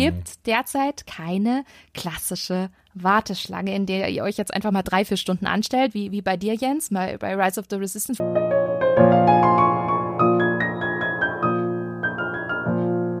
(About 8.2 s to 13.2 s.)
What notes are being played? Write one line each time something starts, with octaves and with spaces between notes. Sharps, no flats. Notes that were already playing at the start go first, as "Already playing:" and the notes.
Already playing: A#2 F3 D#5
D#5
C#5
C#5
C5
A#2 F3 C#5
F5
G#5
C6
C#6
C#6
A#2 F3 D#6
G#6
A#6
G#6
G#6
G6
A#2 F3 D#6
G6
F6
G#6
F6
A#2 F3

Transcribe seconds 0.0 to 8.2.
gibt derzeit keine klassische Warteschlange, in der ihr euch jetzt einfach mal drei, vier Stunden anstellt, wie, wie bei dir, Jens, bei, bei Rise of the Resistance.